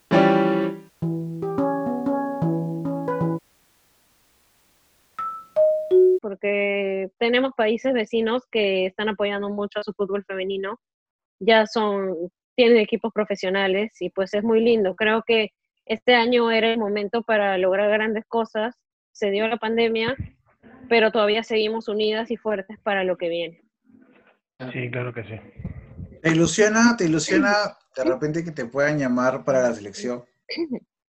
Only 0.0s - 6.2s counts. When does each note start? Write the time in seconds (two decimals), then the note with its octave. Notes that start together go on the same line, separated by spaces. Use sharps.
0.11 E3 F3 G3 C#4 G4 D5
1.02 E3
1.42 G4
1.58 C#4
1.86 B3
2.06 C#4
2.42 E3
2.85 C#4
3.08 B4
3.21 E3
5.19 E6
5.56 D#5
5.91 F#4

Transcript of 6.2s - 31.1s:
Porque tenemos países vecinos que están apoyando mucho a su fútbol femenino, ya son, tienen equipos profesionales y pues es muy lindo. Creo que este año era el momento para lograr grandes cosas, se dio la pandemia pero todavía seguimos unidas y fuertes para lo que viene. Sí, claro que sí. ¿Te ilusiona, te ilusiona de repente que te puedan llamar para la selección?